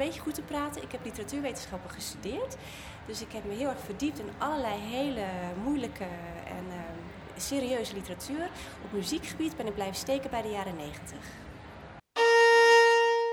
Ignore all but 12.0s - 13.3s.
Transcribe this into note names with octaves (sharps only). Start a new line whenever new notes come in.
A#4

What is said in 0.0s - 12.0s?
beetje goed te praten. Ik heb literatuurwetenschappen gestudeerd. Dus ik heb me heel erg verdiept in allerlei hele moeilijke en ehm, serieuze literatuur. Op muziekgebied ben ik blijven steken bij de jaren negentig.